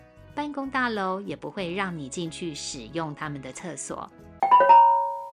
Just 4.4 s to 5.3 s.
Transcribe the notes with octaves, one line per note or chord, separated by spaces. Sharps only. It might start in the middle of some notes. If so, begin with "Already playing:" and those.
G5
B5
C#5
A#5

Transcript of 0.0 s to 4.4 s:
办公大楼也不会让你进去使用他们的厕所。